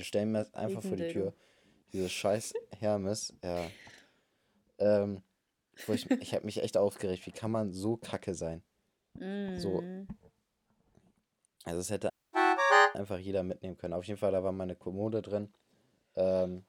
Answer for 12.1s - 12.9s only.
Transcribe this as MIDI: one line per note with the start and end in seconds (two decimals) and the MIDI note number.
12.35 12.52 64
12.35 12.52 66
12.35 12.52 76
12.35 12.52 78
12.35 12.52 79
12.35 12.52 81
12.58 12.71 73
12.58 12.71 82
12.58 12.71 86
12.71 12.84 68
12.71 12.84 74
12.71 12.84 79
12.71 12.84 82
12.71 12.84 84
12.71 12.84 90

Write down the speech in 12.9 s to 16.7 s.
einfach jeder mitnehmen können. Auf jeden Fall, da war meine Kommode drin. Ähm,